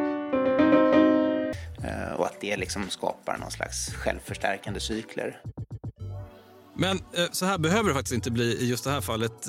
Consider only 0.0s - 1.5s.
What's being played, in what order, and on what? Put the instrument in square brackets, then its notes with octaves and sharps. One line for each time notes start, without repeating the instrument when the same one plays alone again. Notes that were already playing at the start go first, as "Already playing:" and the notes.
Already playing: [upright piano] D4 F#4
C4
C4
C4 D#4
C4 D#4
C4 D#4